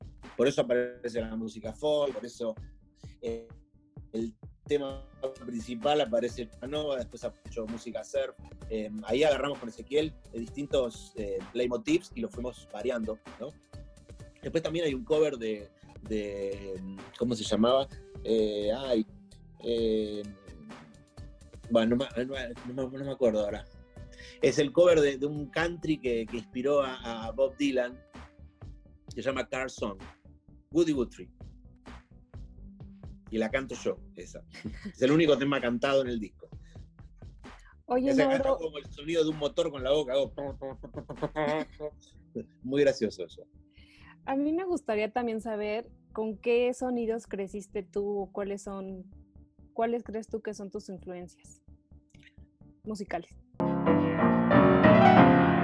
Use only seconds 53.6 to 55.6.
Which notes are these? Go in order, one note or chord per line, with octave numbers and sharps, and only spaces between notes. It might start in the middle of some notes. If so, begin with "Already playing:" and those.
Already playing: C#2 C#3 F3
G1 G2 E3
A#1 A#2 F3
E1 D2 C#3 F#3 D5
B1 A2 F#3 D#5
E5
G5
F#5
F1 E2 C#3 F3 F5